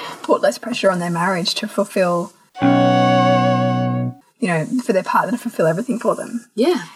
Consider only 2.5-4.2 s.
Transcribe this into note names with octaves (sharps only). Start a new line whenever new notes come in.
B1 C#4 C#5 F#5